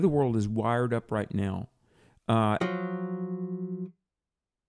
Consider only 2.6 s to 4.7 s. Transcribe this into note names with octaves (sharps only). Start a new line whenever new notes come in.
F3 F#3